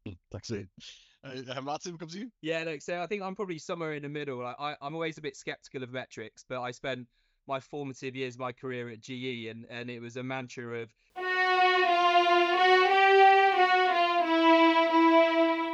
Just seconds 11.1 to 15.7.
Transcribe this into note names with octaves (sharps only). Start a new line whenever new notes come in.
F#4
F4
F#4
G4
F#4
F4
E4
E4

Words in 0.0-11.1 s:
Thanks, Ian. Uh, Martin, comes to you. Yeah, look, so I think I'm probably somewhere in the middle. I, I, I'm always a bit skeptical of metrics, but I spent my formative years, my career at GE, and, and it was a mantra of,